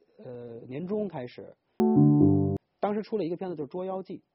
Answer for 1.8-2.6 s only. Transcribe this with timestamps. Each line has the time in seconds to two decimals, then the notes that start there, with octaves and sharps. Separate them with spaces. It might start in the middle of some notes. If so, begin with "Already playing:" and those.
Already playing: A3 F#4
1.96 D3
2.20 G2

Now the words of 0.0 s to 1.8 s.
呃年中开始，